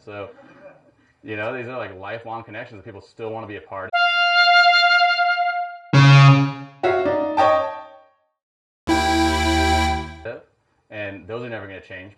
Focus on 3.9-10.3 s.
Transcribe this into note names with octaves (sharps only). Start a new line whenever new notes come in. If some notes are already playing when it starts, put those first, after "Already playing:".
F5
C#3
F4 F#4 C#5 E5 F5
D#4 D5
C#5 D#5 G5 A5
D#2 E4 G5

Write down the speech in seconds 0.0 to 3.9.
So you know, these are like lifelong connections that people still want to be a part